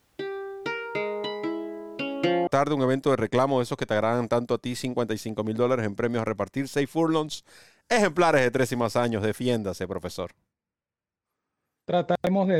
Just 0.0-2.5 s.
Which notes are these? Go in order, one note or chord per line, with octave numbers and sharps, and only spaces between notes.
G4
A#4
G#3
B5
E4
C#4
F3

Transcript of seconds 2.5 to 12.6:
tarde, un evento de reclamo de esos que te agradan tanto a ti, 55 mil dólares en premios a repartir, 6 furlongs, ejemplares de tres y más años, defiéndase, profesor trataremos de